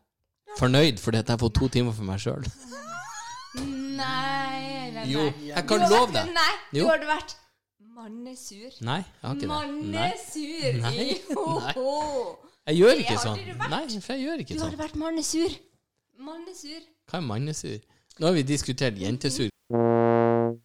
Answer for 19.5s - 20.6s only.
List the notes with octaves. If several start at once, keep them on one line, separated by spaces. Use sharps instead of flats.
A#2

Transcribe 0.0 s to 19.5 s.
Fornøyd fordi at jeg får to timer for meg sjøl. Nei, nei, nei. Jo, jeg kan love deg. Nei, du Jo. hadde vært mannesur. Nei, jeg har ikke det. Nei. Mannesur! Nei. Jo. Jeg gjør Det ikke hadde sånn. du vært. Nei, for jeg gjør ikke Du hadde sånn. vært mannesur. Mannesur. Hva er mannesur? Nå har vi diskutert jentesur.